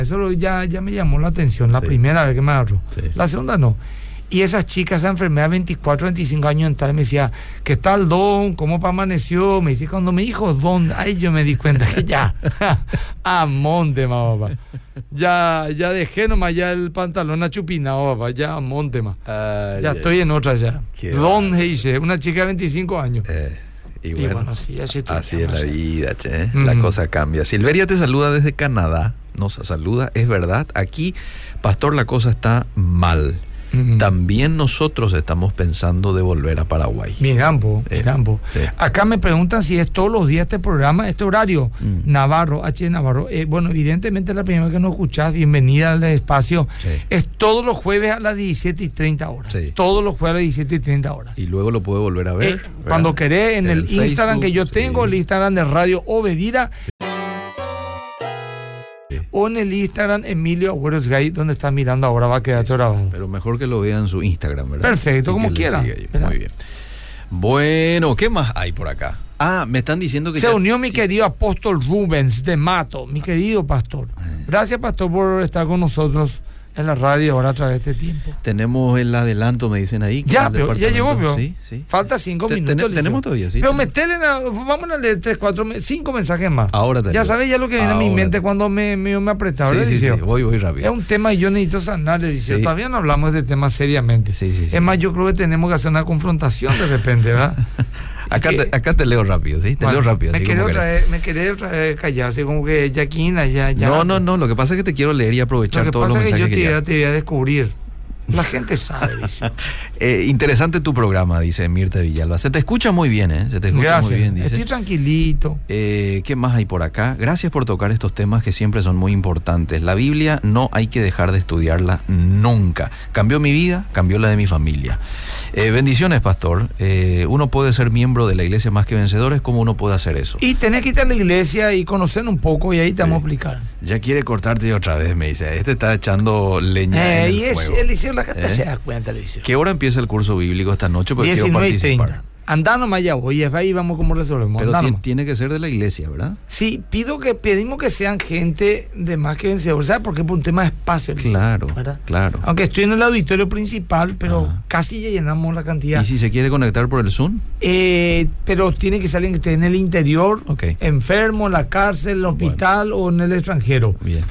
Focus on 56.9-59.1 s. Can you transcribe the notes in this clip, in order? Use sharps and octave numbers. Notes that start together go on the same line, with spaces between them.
G2 F#3 D4 F#4 G4 A4 B4 B5
F2 B3 C#5 D5 A#5
B2 G#4 A#4 B4 E5 F5 G5